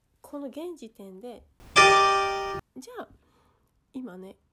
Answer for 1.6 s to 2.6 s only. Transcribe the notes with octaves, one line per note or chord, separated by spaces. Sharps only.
G4 A#4 D5 D#5 G5 D6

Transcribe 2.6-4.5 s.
じゃあ今ね